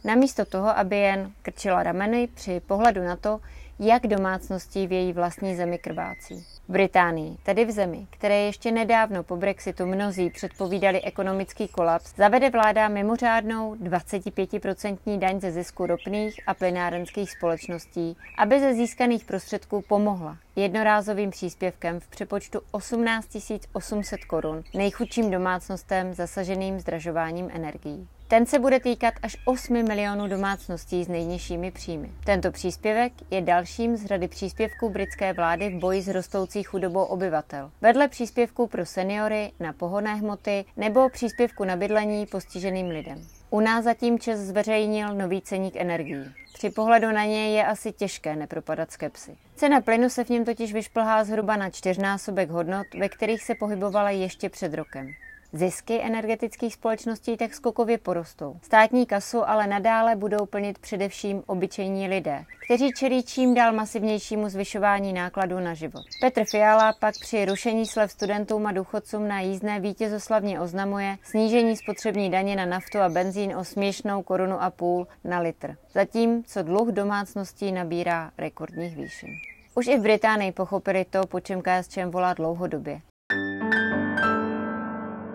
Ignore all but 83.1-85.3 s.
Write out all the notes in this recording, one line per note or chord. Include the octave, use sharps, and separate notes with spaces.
G2 A6
A3
A6
G6
G1
G6
A3 E6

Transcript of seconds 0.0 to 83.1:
Namísto toho, aby jen krčila rameny při pohledu na to, jak domácností v její vlastní zemi krvácí. V Británii, tedy v zemi, které ještě nedávno po Brexitu mnozí předpovídali ekonomický kolaps, zavede vláda mimořádnou 25% daň ze zisku ropných a plynárenských společností, aby ze získaných prostředků pomohla jednorázovým příspěvkem v přepočtu 18 800 korun nejchudším domácnostem zasaženým zdražováním energií. Ten se bude týkat až 8 milionů domácností s nejnižšími příjmy. Tento příspěvek je dalším z řady příspěvků britské vlády v boji s rostoucí chudobou obyvatel. Vedle příspěvků pro seniory na pohonné hmoty nebo příspěvku na bydlení postiženým lidem. U nás zatím Čes zveřejnil nový ceník energií. Při pohledu na něj je asi těžké nepropadat skepsy. Cena plynu se v něm totiž vyšplhá zhruba na čtyřnásobek hodnot, ve kterých se pohybovala ještě před rokem. Zisky energetických společností tak skokově porostou. Státní kasu ale nadále budou plnit především obyčejní lidé, kteří čelí čím dál masivnějšímu zvyšování nákladů na život. Petr Fiala pak při rušení slev studentům a důchodcům na jízdné vítězoslavně oznamuje snížení spotřební daně na naftu a benzín o směšnou korunu a půl na litr, zatímco dluh domácností nabírá rekordních výšin. Už i v Británii pochopili to, po čem KSČM volá dlouhodobě.